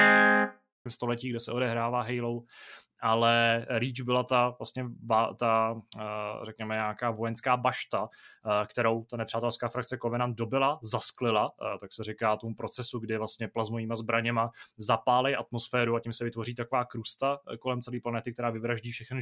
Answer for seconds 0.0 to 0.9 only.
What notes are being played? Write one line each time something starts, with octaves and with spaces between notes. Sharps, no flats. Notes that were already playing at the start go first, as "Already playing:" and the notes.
Already playing: G#3 C4